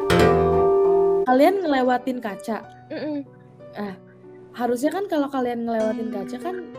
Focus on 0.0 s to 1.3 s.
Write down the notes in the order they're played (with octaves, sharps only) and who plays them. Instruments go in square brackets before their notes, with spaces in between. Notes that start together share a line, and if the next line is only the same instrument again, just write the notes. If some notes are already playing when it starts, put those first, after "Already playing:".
Already playing: [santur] A#3 D4 G4
[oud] F2
[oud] E2 [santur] F3
[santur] A#3 D4 G4
F3